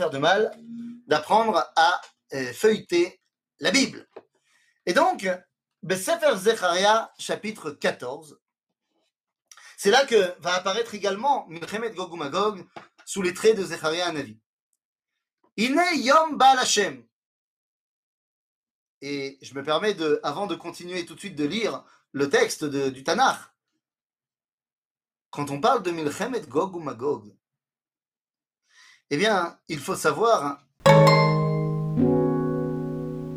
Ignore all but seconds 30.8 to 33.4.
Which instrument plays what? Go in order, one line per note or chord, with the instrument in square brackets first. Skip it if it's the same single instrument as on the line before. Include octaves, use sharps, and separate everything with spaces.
[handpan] D#3 G#3 [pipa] A4 C#5
[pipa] C6
[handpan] B3 C#4 F#4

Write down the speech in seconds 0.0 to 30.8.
faire de mal d'apprendre à euh, feuilleter la Bible. Et donc, Sefer Zecharia, chapitre 14, c'est là que va apparaître également Milchemet Gog Magog sous les traits de Zecharia Anavi. Ine Yom Baal. Et je me permets avant de continuer tout de suite de lire le texte du Tanakh, quand on parle de Milchemet Gog ou Magog, eh bien, il faut savoir